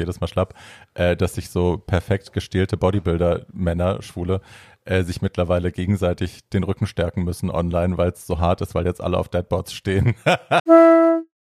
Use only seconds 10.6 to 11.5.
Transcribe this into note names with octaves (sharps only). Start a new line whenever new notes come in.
E4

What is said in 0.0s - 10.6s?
jedes Mal schlapp, äh, dass sich so perfekt gestählte Bodybuilder, Männer, Schwule, äh, sich mittlerweile gegenseitig den Rücken stärken müssen online, weil es so hart ist, weil jetzt alle auf Deadboards stehen.